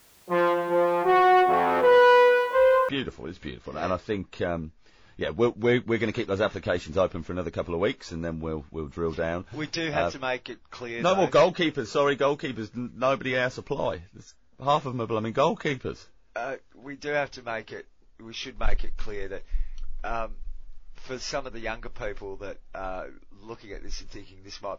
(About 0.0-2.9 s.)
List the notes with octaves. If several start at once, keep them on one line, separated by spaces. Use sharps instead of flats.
F3
F3
F#4
F2
B4
C5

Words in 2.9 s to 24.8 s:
beautiful. It's beautiful. Yeah. And I think, um, yeah, we're, we're, we're going to keep those applications open for another couple of weeks and then we'll, we'll drill down. We do have Uh, to make it clear. No though, more goalkeepers. Sorry, goalkeepers. N- nobody else apply. There's, half of them are blooming goalkeepers. uh, we do have to make it. We should make it clear that um, for some of the younger people that are looking at this and thinking this might